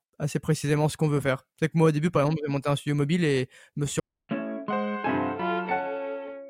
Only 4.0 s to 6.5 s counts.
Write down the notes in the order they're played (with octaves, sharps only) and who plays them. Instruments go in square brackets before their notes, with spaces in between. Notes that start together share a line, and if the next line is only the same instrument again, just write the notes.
[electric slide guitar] A3 C#4 E4
[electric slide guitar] G#3 [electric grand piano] C5 F#5 C6
[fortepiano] G2 C3 G#5 [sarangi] F3 [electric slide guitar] A4
[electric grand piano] F#3 [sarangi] F4 [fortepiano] B5
[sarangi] C#4 [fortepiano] F#5 A5 [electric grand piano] C#7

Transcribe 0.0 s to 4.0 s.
assez précisément ce qu'on veut faire. C'est que moi au début, par exemple, j'ai monté un studio mobile et me suis